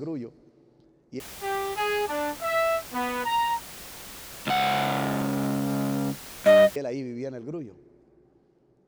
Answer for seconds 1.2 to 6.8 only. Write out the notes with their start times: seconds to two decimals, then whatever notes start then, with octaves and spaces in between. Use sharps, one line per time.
1.41 G4
1.76 G#4
2.07 D4
2.42 E5
2.92 B3
3.23 A#5
4.47 C#2 F#5
6.46 G2 D#5